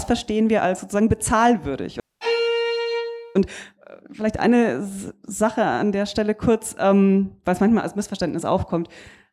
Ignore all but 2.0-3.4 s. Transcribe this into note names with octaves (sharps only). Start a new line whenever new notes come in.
A#4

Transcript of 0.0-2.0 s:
verstehen wir als sozusagen bezahlwürdig?